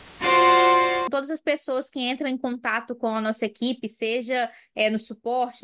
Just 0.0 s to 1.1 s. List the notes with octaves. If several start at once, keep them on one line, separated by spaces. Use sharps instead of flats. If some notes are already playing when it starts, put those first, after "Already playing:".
F4 F#4 C5 D5 F#5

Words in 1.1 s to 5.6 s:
todas as pessoas que entram em contato com a nossa equipe, seja é, no suporte,